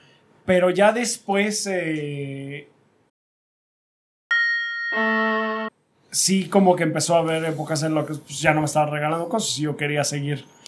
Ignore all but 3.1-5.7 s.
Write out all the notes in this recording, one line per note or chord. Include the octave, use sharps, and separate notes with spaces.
F6 A#6
A3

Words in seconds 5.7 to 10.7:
sí, como que empezó a haber épocas en las que pues, ya no me estaba regalando cosas y yo quería seguir